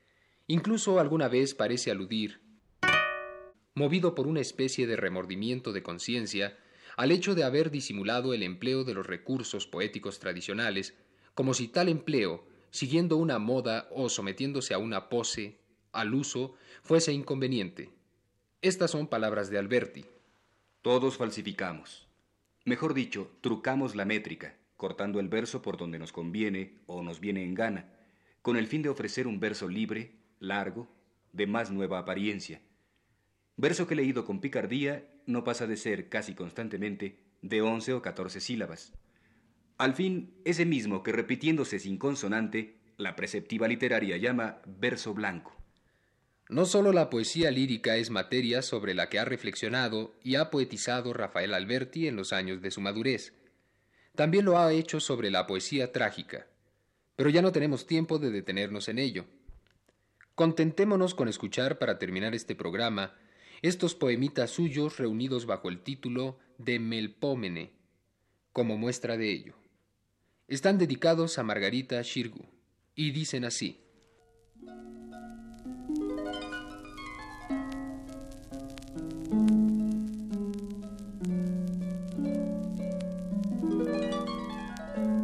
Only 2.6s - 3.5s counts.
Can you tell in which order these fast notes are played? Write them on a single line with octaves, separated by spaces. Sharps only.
F#4 D5 D#5